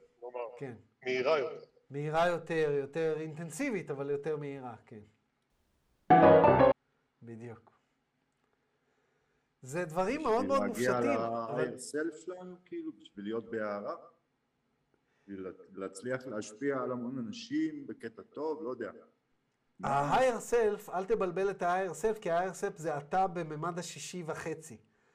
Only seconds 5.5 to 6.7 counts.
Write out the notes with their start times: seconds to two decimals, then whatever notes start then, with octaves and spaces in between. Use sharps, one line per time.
6.10 E3 F#5
6.22 F#2 A#4 B4 C#5 D#5
6.44 C2 D5 A5
6.59 C4 C#5